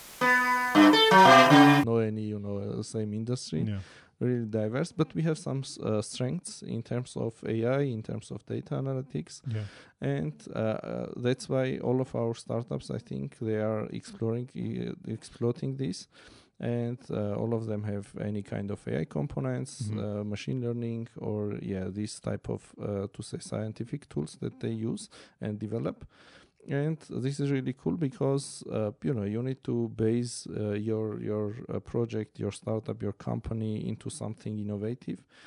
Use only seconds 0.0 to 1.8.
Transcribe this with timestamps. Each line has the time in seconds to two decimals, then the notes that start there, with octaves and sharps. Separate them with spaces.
0.21 B3
0.75 G2
0.93 A4
1.11 F#3
1.25 B2
1.50 C#3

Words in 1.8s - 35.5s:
no any you know uh, same industry, Yeah, really diverse. But we have some uh, strengths in terms of AI, in terms of data analytics, yeah, and uh, uh, that's why all of our startups, I think, they are exploring, uh, exploiting this. And uh, all of them have any kind of AI components, Mhm. uh, machine learning, or yeah, this type of uh, to say scientific tools that they use and develop. And this is really cool because uh, you know you need to base uh, your your uh, project, your startup, your company into something innovative,